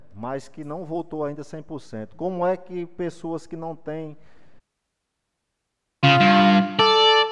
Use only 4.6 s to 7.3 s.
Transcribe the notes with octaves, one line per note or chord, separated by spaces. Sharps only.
C#3 F4
G2
A4 D5